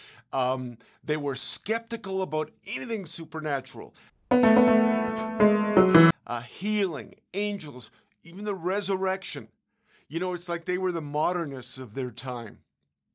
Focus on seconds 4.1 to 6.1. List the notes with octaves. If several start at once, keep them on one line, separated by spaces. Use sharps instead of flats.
B3
A3
B3
A3
G#3
F#3
E3